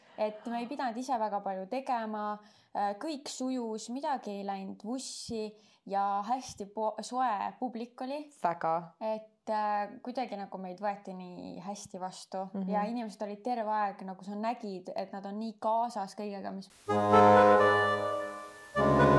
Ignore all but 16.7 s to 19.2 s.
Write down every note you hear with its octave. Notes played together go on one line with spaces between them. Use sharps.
G#2 G#3 G#4
A4
B4
D5
D2 C#3 G#3 D5
B4